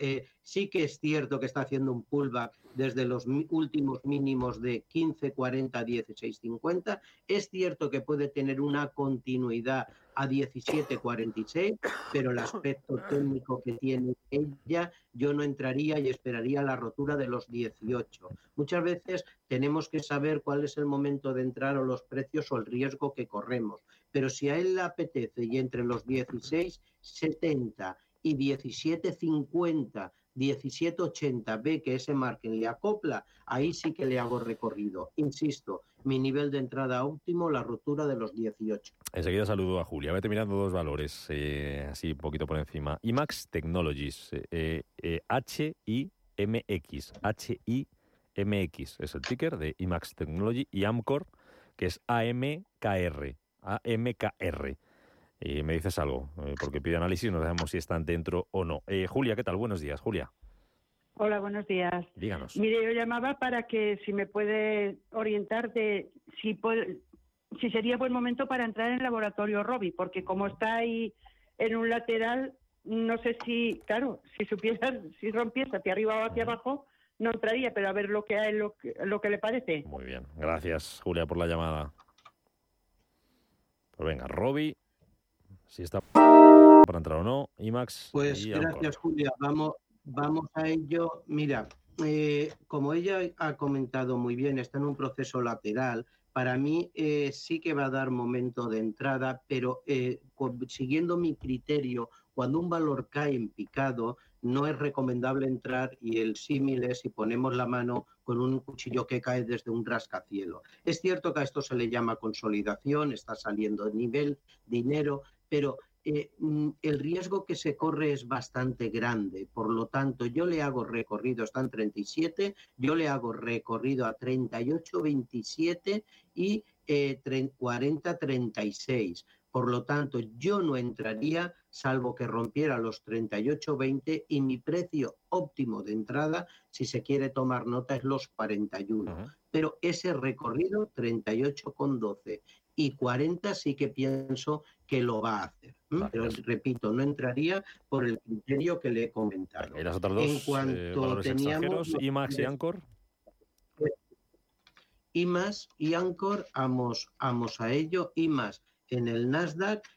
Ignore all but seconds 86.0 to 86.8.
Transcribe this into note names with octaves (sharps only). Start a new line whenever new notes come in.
D#4 G4 A#4 E5